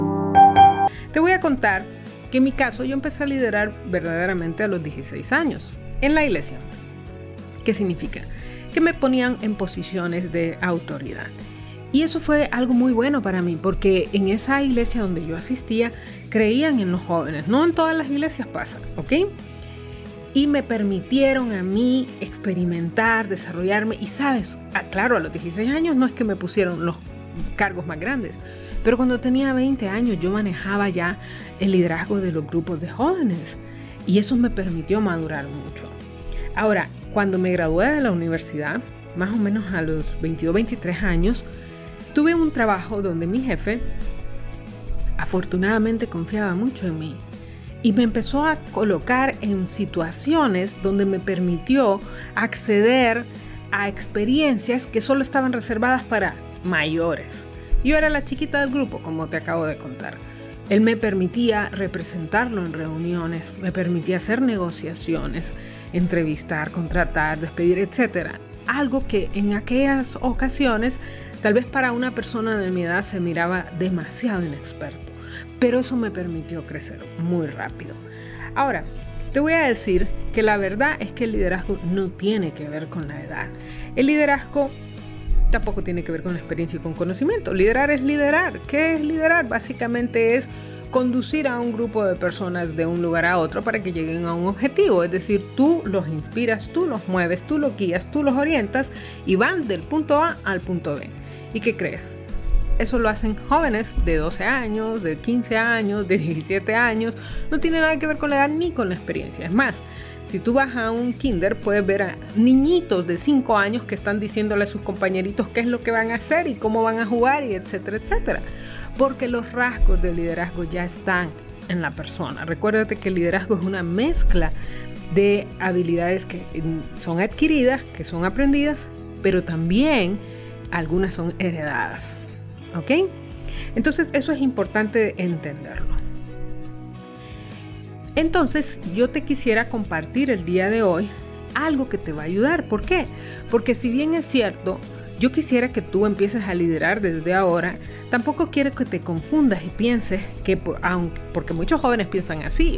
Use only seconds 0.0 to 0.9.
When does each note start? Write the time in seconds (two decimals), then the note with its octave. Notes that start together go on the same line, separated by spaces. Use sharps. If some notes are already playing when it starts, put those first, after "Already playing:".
Already playing: G2 E3 G3 D4
0.35 G5
0.56 G5